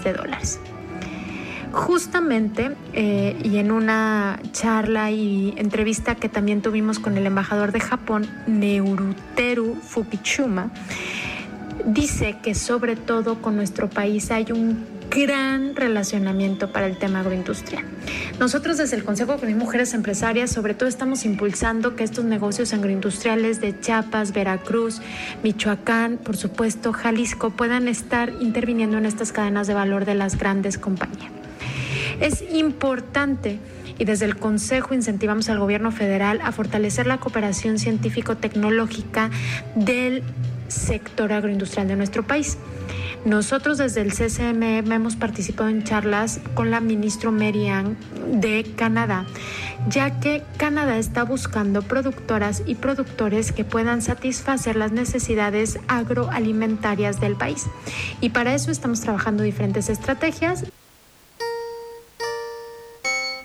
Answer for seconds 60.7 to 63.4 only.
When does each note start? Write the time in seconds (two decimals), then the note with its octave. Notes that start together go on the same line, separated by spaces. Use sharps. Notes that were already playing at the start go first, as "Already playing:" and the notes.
61.40 A#4
62.20 A#4 D5
63.05 C4 C#7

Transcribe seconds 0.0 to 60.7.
de dólares. Justamente, eh, y en una charla y entrevista que también tuvimos con el embajador de Japón, Neuruteru Fukichuma, dice que sobre todo con nuestro país hay un gran relacionamiento para el tema agroindustrial. Nosotros desde el Consejo de Mujeres Empresarias sobre todo estamos impulsando que estos negocios agroindustriales de Chiapas, Veracruz, Michoacán, por supuesto Jalisco puedan estar interviniendo en estas cadenas de valor de las grandes compañías. Es importante y desde el Consejo incentivamos al gobierno federal a fortalecer la cooperación científico-tecnológica del sector agroindustrial de nuestro país. Nosotros desde el CCMM hemos participado en charlas con la ministra Merian de Canadá ya que Canadá está buscando productoras y productores que puedan satisfacer las necesidades agroalimentarias del país. Y para eso estamos trabajando diferentes estrategias.